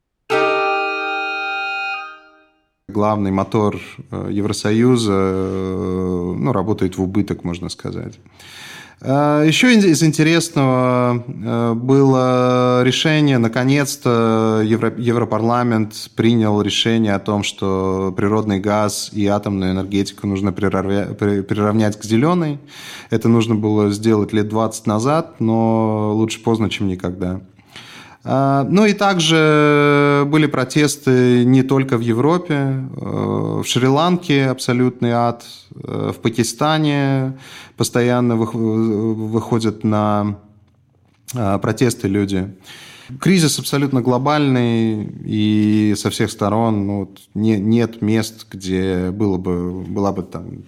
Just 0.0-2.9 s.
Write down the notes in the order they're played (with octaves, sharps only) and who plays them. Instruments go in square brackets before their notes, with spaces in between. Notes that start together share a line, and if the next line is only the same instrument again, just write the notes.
[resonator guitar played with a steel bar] D#4 G4 A4 [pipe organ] G5 D#6 F6